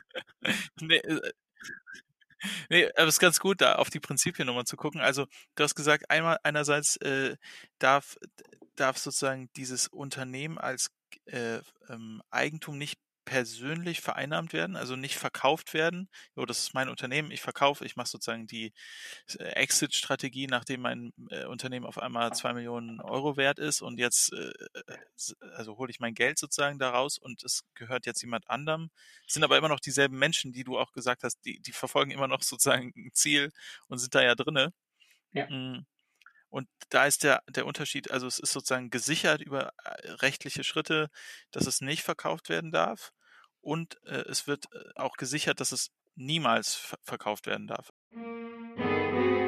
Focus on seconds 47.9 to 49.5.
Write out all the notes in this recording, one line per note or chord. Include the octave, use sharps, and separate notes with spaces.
A#3
G2 D3 D#3 B3 G#4 A4
A3 B3 C4 F#4 G#4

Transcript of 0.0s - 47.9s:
nee, äh, Nee, aber es ist ganz gut, da auf die Prinzipien nochmal zu gucken. Also, du hast gesagt, einmal einerseits äh, darf, darf sozusagen dieses Unternehmen als äh, ähm, Eigentum nicht persönlich vereinnahmt werden, also nicht verkauft werden. Jo, das ist mein Unternehmen, ich verkaufe, ich mache sozusagen die äh, Exit-Strategie, nachdem mein äh, Unternehmen auf einmal zwei Millionen Euro wert ist und jetzt, äh, also hole ich mein Geld sozusagen daraus und es gehört jetzt jemand anderem. Es sind aber immer noch dieselben Menschen, die du auch gesagt hast, die, die verfolgen immer noch sozusagen ein Ziel und sind da ja drinne. Ja. Mm. Und da ist der, der Unterschied, also es ist sozusagen gesichert über rechtliche Schritte, dass es nicht verkauft werden darf und äh, es wird äh, auch gesichert, dass es niemals verkauft werden darf.